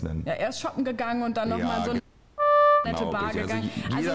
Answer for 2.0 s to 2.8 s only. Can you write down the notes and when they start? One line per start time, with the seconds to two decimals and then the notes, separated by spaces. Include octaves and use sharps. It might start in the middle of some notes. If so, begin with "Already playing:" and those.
2.39 D5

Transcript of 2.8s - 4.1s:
nette Bar richtig. gegangen. Also jeder